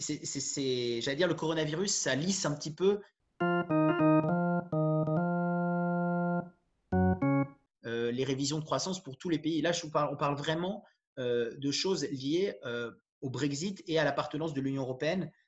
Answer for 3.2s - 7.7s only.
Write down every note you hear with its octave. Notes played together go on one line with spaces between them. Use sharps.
F3 F4
D#3 D#4
F4
D#3 D#4
D#3
F3
D#3
D#3
F3
F#2 F#3
C#3 C#4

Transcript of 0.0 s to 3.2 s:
J'allais dire, le coronavirus, ça lisse un petit peu